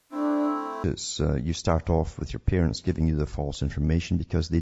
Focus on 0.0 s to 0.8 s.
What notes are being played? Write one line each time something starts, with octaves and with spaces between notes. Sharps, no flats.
A3 C4 D4 E4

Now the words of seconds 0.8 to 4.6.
It's, uh, you start off with your parents giving you the false information because they